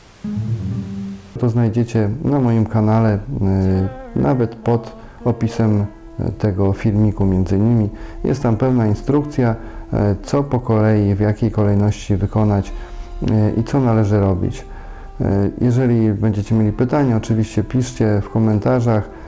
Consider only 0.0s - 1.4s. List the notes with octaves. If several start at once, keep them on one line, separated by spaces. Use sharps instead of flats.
G#3
A2
A#2
F#2
G3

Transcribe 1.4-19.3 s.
to znajdziecie na moim kanale, nawet pod opisem tego filmiku między innymi. Jest tam pełna instrukcja, co po kolei, w jakiej kolejności wykonać e, i co należy robić. E, Jeżeli będziecie mieli pytania, oczywiście piszcie w komentarzach.